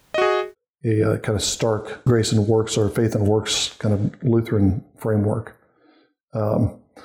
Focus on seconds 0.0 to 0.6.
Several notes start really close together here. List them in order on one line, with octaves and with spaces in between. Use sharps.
D#5 F#4 G#4